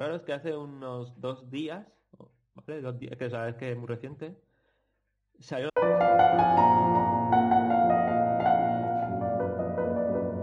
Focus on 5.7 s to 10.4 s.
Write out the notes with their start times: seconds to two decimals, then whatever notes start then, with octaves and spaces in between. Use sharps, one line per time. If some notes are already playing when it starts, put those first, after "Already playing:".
5.76 B4
5.82 F3 D5
6.01 F5
6.07 F3
6.19 F#5
6.32 F3
6.39 G#5
6.57 A#2 A#5
6.82 F3
6.95 A#5
7.08 A#2
7.32 A#3 F#5
7.51 F#5
7.58 A#3
7.70 F5
7.83 F3
7.90 D#5
8.08 A#2 F5
8.33 F3
8.40 F5
8.46 F#5
8.59 A#2
8.83 A#3 F5
9.02 F5
9.08 F#2
9.21 D5
9.33 F#2
9.40 B4
9.59 F3 D#5
9.78 B4
9.84 A#3
9.96 D5
10.09 F#2
10.15 B4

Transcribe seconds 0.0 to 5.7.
raro es que hace unos dos días, ¿vale? Dos días, que sabes que es muy reciente, salió